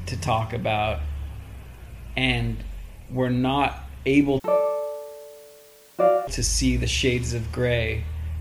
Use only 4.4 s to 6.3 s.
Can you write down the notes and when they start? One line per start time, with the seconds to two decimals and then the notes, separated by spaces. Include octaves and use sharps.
4.44 A4 D5
5.99 F#4 D5 F5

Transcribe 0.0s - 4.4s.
to talk about and we're not able